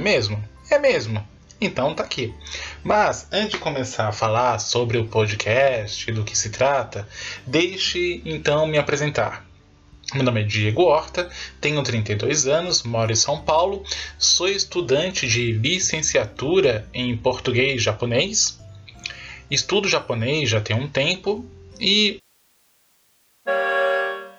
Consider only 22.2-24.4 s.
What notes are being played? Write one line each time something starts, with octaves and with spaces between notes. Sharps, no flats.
G3 A#3 C#5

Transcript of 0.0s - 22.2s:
é mesmo? É mesmo. Então tá aqui. Mas antes de começar a falar sobre o podcast, do que se trata, deixe então me apresentar. Meu nome é Diego Horta, tenho 32 anos, moro em São Paulo, sou estudante de licenciatura em português e japonês, estudo japonês já tem um tempo e